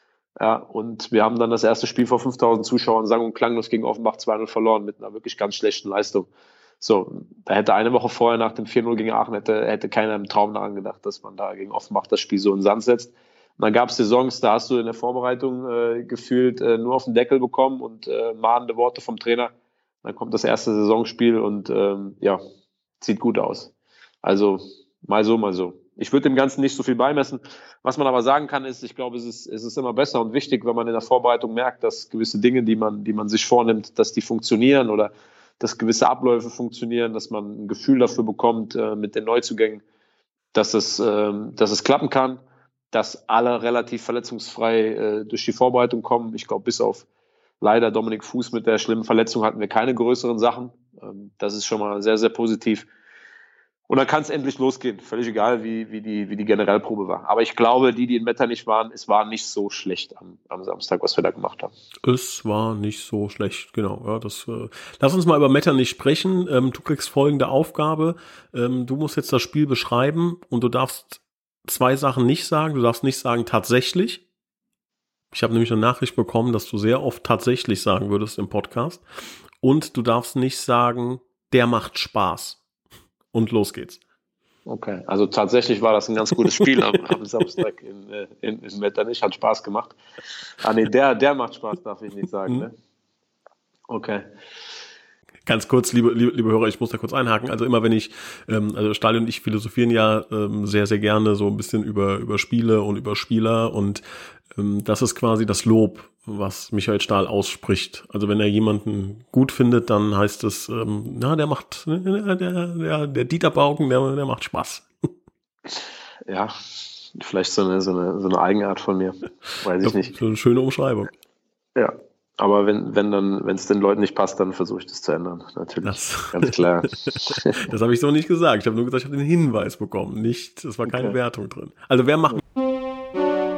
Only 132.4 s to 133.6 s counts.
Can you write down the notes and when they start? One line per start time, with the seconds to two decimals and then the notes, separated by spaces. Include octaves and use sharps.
132.56 C4
133.14 F#3 D4